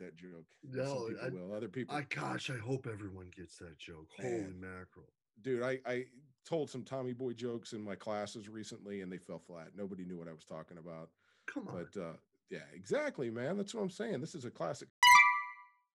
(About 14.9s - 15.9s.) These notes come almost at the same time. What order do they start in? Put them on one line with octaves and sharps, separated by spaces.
B5 C7 B6 D6